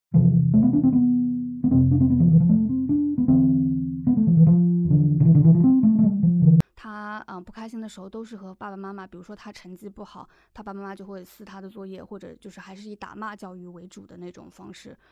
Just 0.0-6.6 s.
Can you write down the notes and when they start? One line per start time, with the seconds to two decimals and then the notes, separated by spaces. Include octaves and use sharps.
0.14 E2 C3 F3
0.54 A3
0.63 B3
0.73 D4
0.84 C4
0.93 B3
1.64 B3
1.71 F2 C3 C4
1.91 D4
2.01 C4
2.10 B3
2.20 F3
2.31 E3
2.40 F3
2.49 A3
2.69 C4
2.89 D4
3.18 B3
3.28 E2 D3 C4
4.07 B3
4.17 A3
4.27 F3
4.37 E3
4.47 F3
4.85 E2
4.90 D3
5.20 D3
5.25 E3
5.35 D3
5.45 E3
5.55 F3
5.64 C4
5.83 A3
5.99 A3
6.03 G3
6.23 F3
6.42 D3 E3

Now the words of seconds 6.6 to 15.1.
他嗯不开心的时候都是和爸爸妈妈，比如说他成绩不好，他爸爸妈妈就会撕他的作业，或者就是还是以打骂教育为主的那种方式，